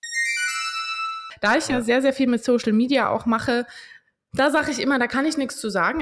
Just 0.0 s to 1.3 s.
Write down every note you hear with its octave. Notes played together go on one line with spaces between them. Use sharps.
A#6
C7
D7
F#6
E6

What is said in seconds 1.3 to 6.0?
Da ich ja, Ja. sehr, sehr viel mit Social Media auch mache, da sage ich immer, da kann ich nichts zu sagen.